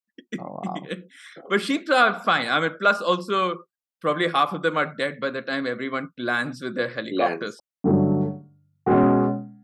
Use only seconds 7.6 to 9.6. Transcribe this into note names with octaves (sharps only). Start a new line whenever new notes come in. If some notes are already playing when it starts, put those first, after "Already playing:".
G2 D3 F#3 A3
B2 G#3 C#4